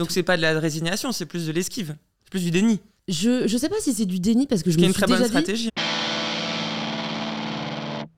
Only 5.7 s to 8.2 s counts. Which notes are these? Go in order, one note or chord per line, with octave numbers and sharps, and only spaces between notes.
D2 E3